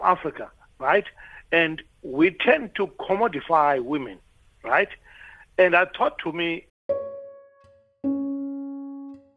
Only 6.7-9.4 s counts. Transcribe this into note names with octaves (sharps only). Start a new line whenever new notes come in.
C#5
C#4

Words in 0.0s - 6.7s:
Africa, right, and we tend to commodify women, right? And I thought to me,